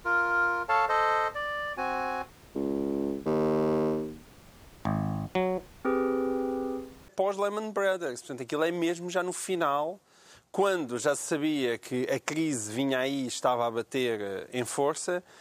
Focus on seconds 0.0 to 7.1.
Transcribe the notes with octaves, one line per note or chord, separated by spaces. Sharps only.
F4 A#4
A4 C#5 F5 A5
A4 C5 D#5
D5
C4 F#4 G#5
C#2
D#2
G#1
F#3
C4 G4 G#4 B4